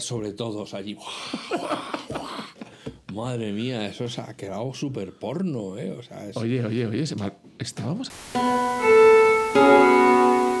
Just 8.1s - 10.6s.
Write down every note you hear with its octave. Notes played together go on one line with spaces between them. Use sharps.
B3
A4
B3 C#4 F#4 G#4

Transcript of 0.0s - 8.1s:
sobre todos allí. Madre mía, eso se ha quedado súper porno, ¿eh? O sea, es... Oye, oye, oye, se me- estábamos